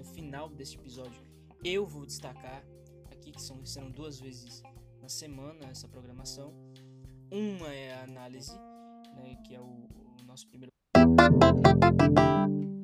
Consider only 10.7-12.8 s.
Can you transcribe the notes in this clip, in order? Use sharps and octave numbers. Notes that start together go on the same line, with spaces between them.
E2 E4 G4
D4 F4
F1
C4 E4
F1 E4 G4
F4 A4
D3 E4 G4
E4 G4
G3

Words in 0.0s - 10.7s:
final deste episódio eu vou destacar aqui, que são, serão duas vezes na semana essa programação. Uma é a análise né, que é o, o, nosso primeiro